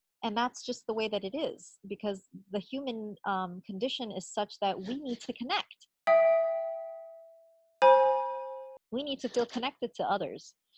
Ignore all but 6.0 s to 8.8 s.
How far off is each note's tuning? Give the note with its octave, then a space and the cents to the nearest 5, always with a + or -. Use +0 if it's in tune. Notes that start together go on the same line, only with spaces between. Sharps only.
E5 +0 G5 +0 D#6 +15
C5 +15 G#5 -5 B5 -35